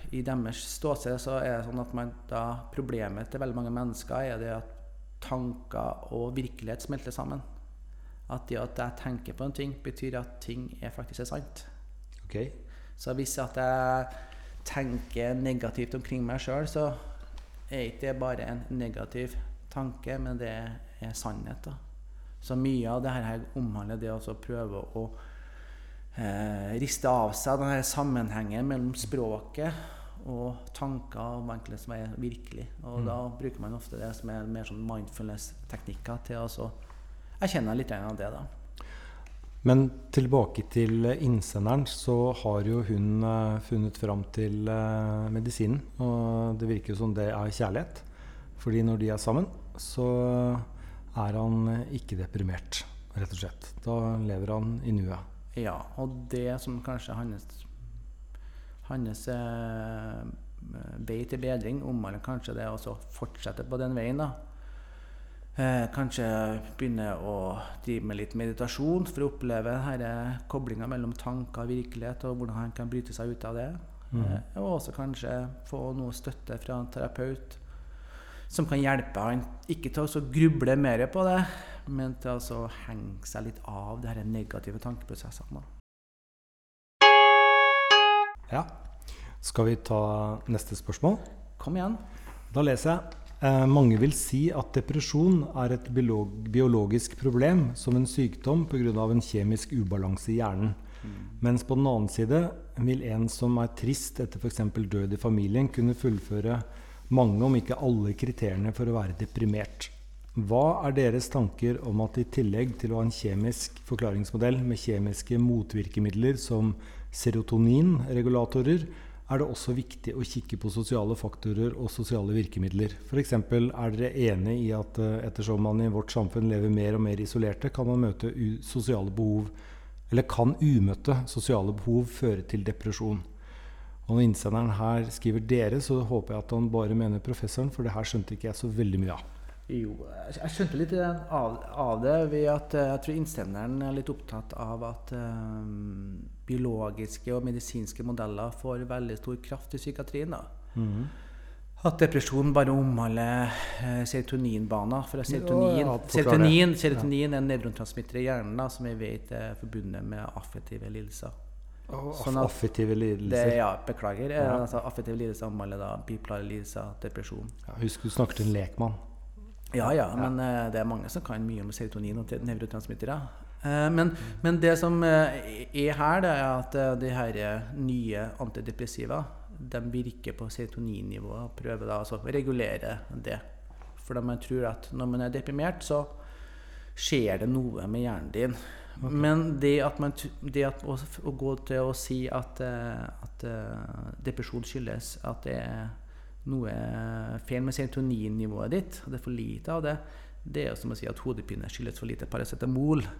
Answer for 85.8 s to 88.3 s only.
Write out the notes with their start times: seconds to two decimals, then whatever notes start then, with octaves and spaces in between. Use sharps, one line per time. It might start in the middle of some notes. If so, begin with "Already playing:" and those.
87.02 G#4 C#5
87.91 G#4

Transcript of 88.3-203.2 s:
Ja. Skal vi ta neste spørsmål? Kom igjen. Da leser jeg. Eh, mange vil si at depresjon er et biologisk problem som en sykdom pga. en kjemisk ubalanse i hjernen. Mm. Mens på den annen side vil en som er trist etter f.eks. død i familien, kunne fullføre mange, om ikke alle, kriteriene for å være deprimert. Hva er deres tanker om at i tillegg til å ha en kjemisk forklaringsmodell med kjemiske motvirkemidler som serotoninregulatorer, er det også viktig å kikke på sosiale faktorer og sosiale virkemidler. F.eks. er dere enig i at eh, ettersom man i vårt samfunn lever mer og mer isolerte, kan man møte sosiale behov eller kan umøtte sosiale behov føre til depresjon? Og når innsenderen her skriver 'dere', så håper jeg at han bare mener professoren, for det her skjønte ikke jeg så veldig mye av. Jo, jeg skjønte litt av, av, det ved at eh, jeg tror innsenderen er litt opptatt av at um, biologiske og medisinske modeller får veldig stor kraft i psykiatrien. Mm. At depresjon bare omhandler uh, serotoninbaner. For serotonin, ja, serotonin, serotonin er en nevrontransmitter i hjernen da, som vi vet er forbundet med affektive lidelser. Oh, sånn at, affektive lidelser? Det, ja, beklager. Ja. Altså, affektive lidelser omhandler da bipolare lidelser, depresjon. Ja, husk du snakket til en lekmann. Ja, ja, men uh, det er mange som kan mye om serotonin og nevrotransmittere. Uh, men, men, det som uh, er her, det er at de her nye antidepressiva de virker på serotoninnivået og prøver da altså å regulere det. For man tror at når man er deprimert, så skjer det noe med hjernen din. Okay. Men det at, man, det at å, å, gå til å si at, at depresjon skyldes at det er noe feil med serotoninnivået ditt, og det er for lite av det, det er jo som å si at hodepine skyldes for lite paracetamol.